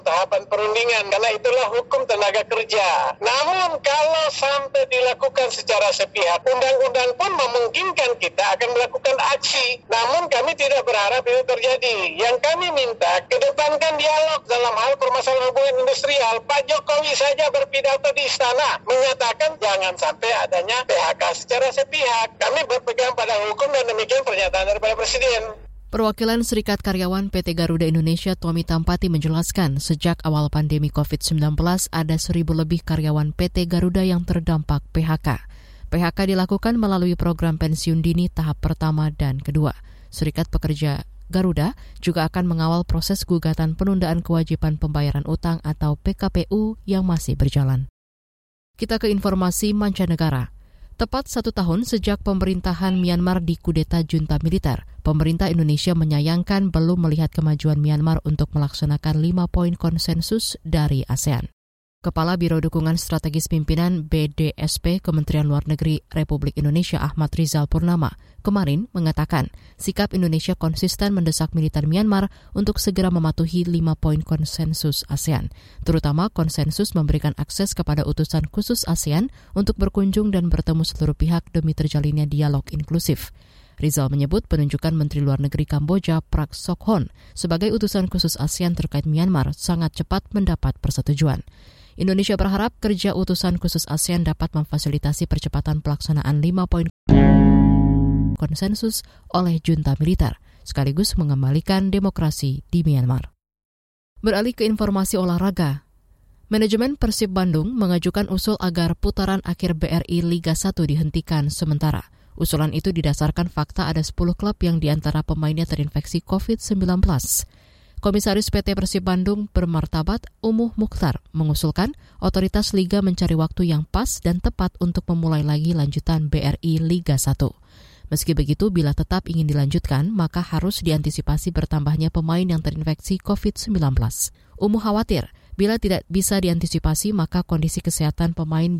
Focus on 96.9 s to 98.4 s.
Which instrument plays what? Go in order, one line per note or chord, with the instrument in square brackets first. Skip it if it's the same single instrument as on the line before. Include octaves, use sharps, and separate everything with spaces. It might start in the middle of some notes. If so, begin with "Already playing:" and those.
[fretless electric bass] G#1 C#3 G#3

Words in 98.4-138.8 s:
konsensus oleh junta militer, sekaligus mengembalikan demokrasi di Myanmar. Beralih ke informasi olahraga, Manajemen Persib Bandung mengajukan usul agar putaran akhir BRI Liga 1 dihentikan sementara. Usulan itu didasarkan fakta ada 10 klub yang di antara pemainnya terinfeksi COVID-19. Komisaris PT Persib Bandung bermartabat Umuh Mukhtar mengusulkan otoritas Liga mencari waktu yang pas dan tepat untuk memulai lagi lanjutan BRI Liga 1. Meski begitu, bila tetap ingin dilanjutkan, maka harus diantisipasi bertambahnya pemain yang terinfeksi COVID-19. Umuh khawatir Bila tidak bisa diantisipasi, maka kondisi kesehatan pemain